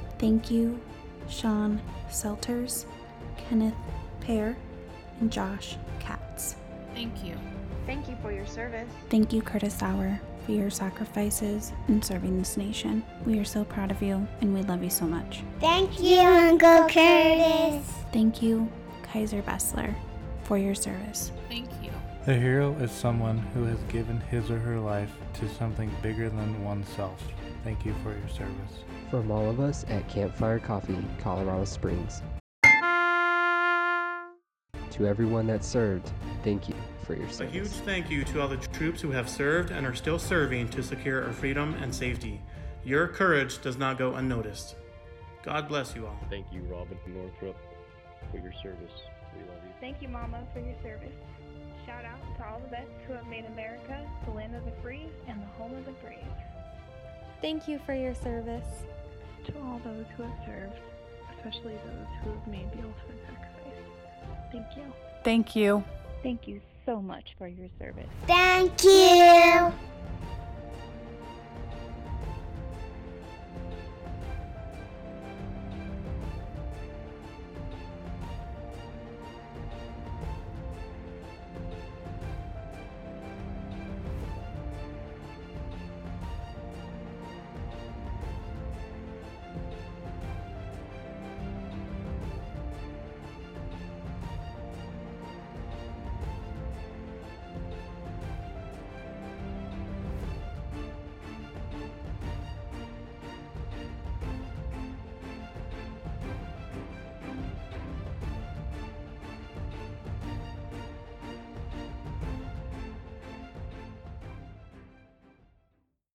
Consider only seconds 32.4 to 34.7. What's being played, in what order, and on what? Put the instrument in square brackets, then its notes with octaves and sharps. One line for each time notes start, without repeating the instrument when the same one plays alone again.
[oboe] A5 [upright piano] C7
[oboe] F4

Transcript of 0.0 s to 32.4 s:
Thank you, Sean Selters, Kenneth Pear, and Josh Katz. Thank you. Thank you for your service. Thank you, Curtis Sauer, for your sacrifices in serving this nation. We are so proud of you and we love you so much. Thank you, Uncle Curtis. Thank you, Kaiser Bessler, for your service. Thank you. A hero is someone who has given his or her life to something bigger than oneself. Thank you for your service. From all of us at Campfire Coffee, Colorado Springs,